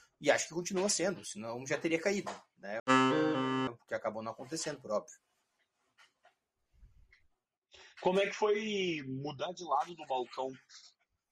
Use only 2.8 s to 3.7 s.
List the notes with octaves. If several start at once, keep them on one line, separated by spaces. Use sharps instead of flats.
C3
D#3
C3